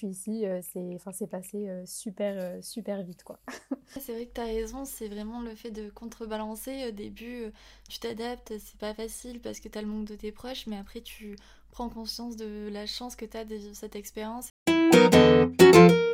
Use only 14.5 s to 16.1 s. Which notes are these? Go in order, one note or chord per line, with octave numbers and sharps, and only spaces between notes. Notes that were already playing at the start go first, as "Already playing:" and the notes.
E4
F#3 B3 D#4 A#4 A#5
E2 D3 B3 A4 D#5
F#3 C#4 F#4
F3 F4 A4
A#4